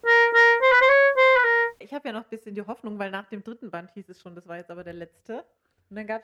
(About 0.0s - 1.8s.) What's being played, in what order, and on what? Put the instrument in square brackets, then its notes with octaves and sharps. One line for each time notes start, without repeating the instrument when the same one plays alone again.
[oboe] A#4
A#4
C5
B4
C5
C#5
C5
B4
A#4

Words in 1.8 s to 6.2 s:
ich habe ja noch ein bisschen die Hoffnung, weil nach dem dritten Band hieß es schon, das war jetzt aber der letzte. Und dann gab